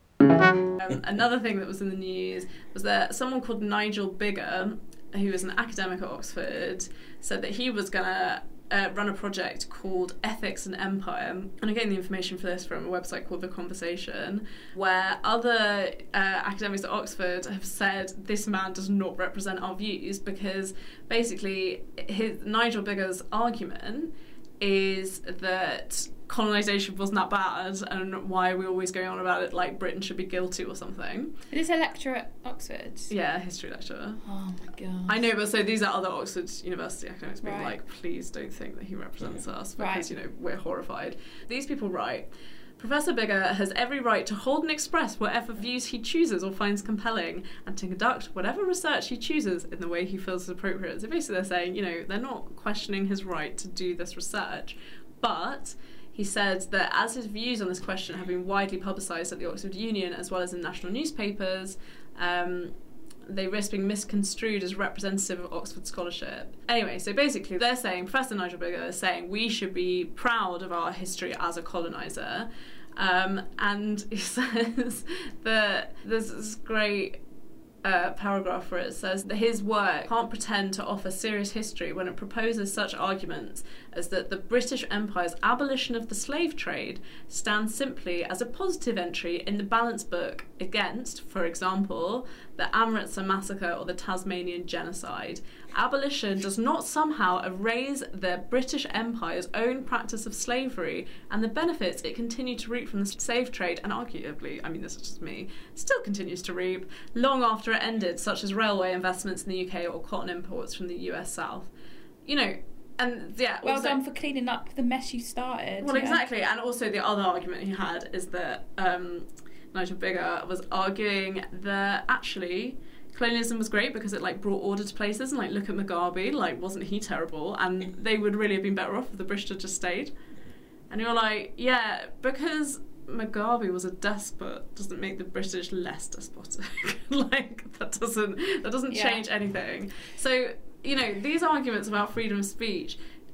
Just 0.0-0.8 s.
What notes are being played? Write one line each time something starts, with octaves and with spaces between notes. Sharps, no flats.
C#3
E3
F#3 F#4